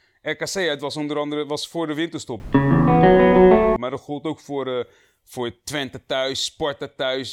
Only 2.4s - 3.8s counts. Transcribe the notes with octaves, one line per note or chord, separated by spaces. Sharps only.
C#3
E2
B3
F#3
B3
F#3
A3